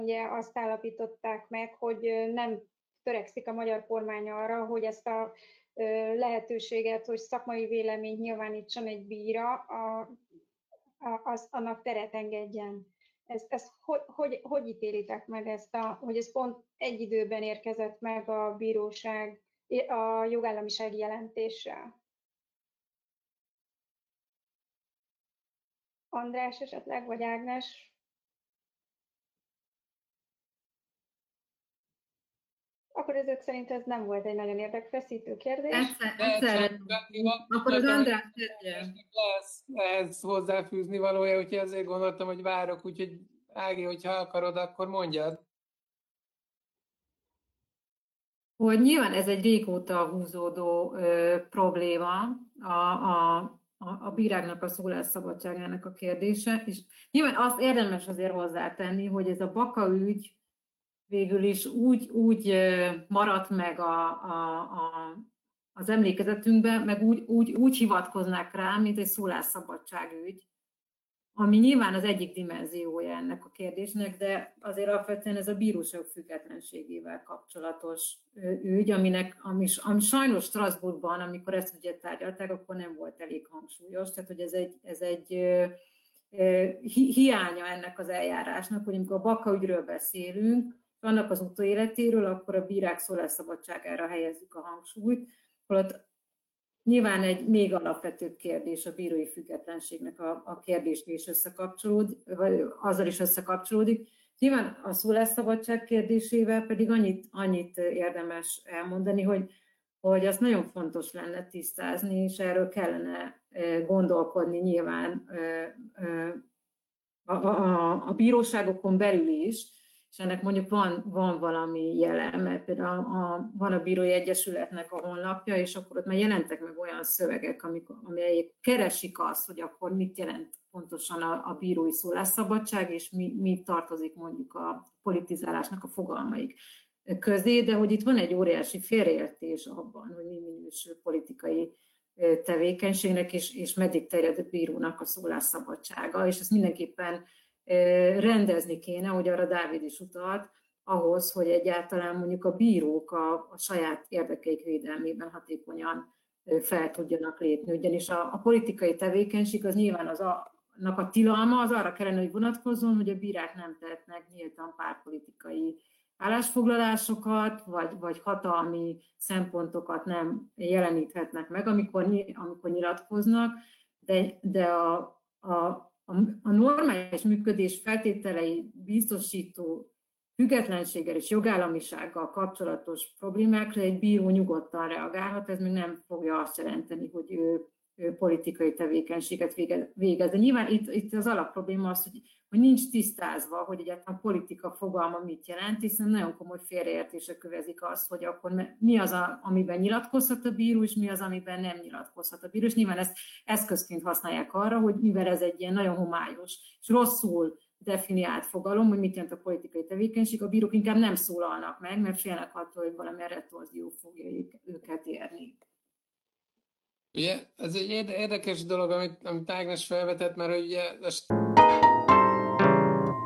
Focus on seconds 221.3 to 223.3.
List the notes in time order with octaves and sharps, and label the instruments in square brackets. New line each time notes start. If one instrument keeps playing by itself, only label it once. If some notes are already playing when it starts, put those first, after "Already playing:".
Already playing: [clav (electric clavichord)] A2 F3 G#3 C#4 F4
[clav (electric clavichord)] A#3 D#4 G#4 B4 D#5 [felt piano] A#5
[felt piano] A#5
[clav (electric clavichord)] G3 C4 E4 A4 C5 [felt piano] C6
[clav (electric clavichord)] C#3 E3 G3